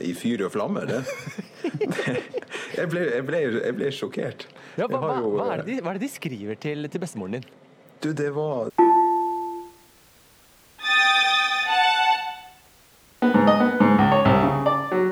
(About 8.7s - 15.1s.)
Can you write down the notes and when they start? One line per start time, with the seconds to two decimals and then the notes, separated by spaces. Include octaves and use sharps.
8.78 F4 A5
10.84 G5 D#6 A6
11.66 F#5 A5
13.22 B3
13.34 G#2
13.47 D#5
13.60 B3
13.80 G#2
13.98 C#2
14.12 C#5
14.25 C2
14.43 C#3
14.66 D5
14.91 F#3